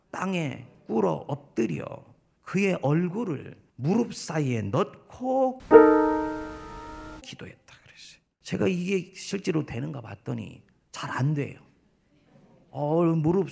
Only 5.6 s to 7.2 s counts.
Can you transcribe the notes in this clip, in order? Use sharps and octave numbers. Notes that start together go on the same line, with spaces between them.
D#4 A4 A#4